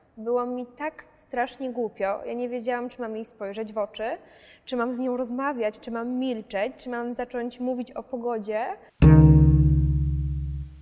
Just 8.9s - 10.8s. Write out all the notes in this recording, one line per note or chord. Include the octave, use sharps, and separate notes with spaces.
C#2 D#3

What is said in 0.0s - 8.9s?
Było mi tak strasznie głupio. Ja nie wiedziałam, czy mam jej spojrzeć w oczy, czy mam z nią rozmawiać, czy mam milczeć, czy mam zacząć mówić o pogodzie,